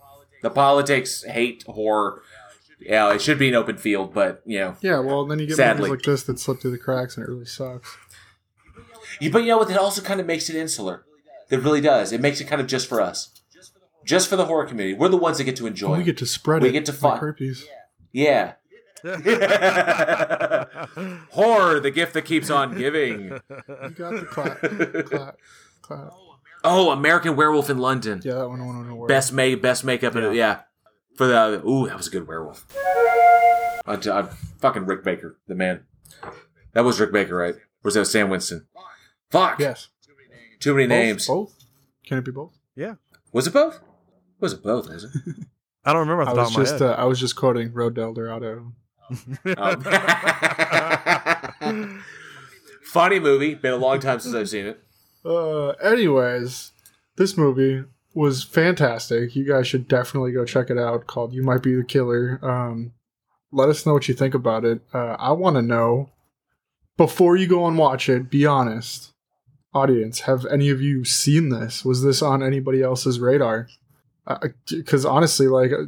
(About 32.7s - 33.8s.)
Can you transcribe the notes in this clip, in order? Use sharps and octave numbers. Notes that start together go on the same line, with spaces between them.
C#5
F#5
A#4
F5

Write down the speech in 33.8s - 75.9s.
I, I, fucking Rick Baker, the man. That was Rick Baker, right? Or was that Stan Winston? Fuck. Yes. Too many Both? names. Both? Can it be both? Yeah. Was it both? Was it both? Was it? I don't remember I was top of my just uh, I was just quoting Road to El Dorado. Um, Funny movie. Been a long time since I've seen it. Uh, anyways, this movie was fantastic. You guys should definitely go check it out. Called "You Might Be the Killer." Um, let us know what you think about it. Uh, I want to know before you go and watch it. Be honest, audience. Have any of you seen this? Was this on anybody else's radar? Because honestly, like